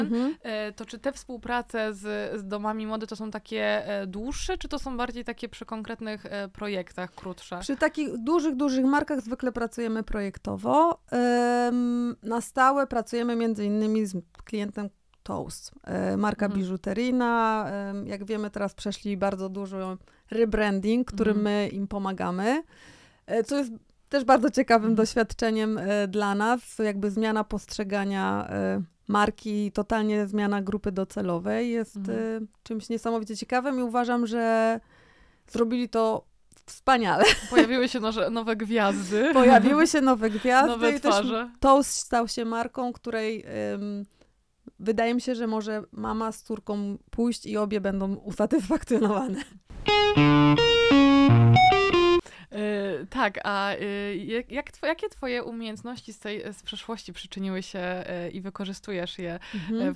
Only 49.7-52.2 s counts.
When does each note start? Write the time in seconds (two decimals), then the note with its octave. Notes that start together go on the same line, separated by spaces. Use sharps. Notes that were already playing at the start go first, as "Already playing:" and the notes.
49.88 G#4
50.17 D3
50.58 A#4
50.91 C#4
51.29 A#2
51.56 F#5
51.72 G4
51.93 F4